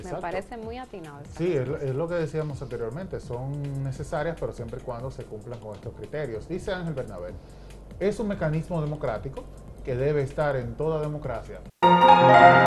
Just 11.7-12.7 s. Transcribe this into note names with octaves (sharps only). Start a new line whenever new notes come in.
F3 A#5
C4 A#5
G#5
C3
D#5
F5
C2